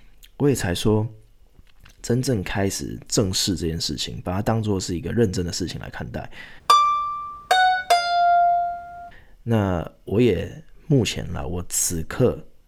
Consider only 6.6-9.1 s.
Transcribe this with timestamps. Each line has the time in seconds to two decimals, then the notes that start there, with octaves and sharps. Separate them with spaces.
6.70 D6
7.51 F#5
7.90 F5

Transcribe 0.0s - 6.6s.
我也才说。真正开始正视这件事情，把它当做是一个认真的事情来看待。